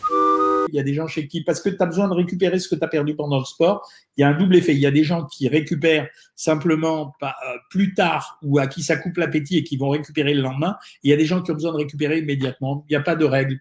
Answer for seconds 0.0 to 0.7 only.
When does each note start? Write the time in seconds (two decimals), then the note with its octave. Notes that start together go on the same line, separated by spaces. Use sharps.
0.02 D#6
0.09 D#4 G4 B4 D6
0.37 D#6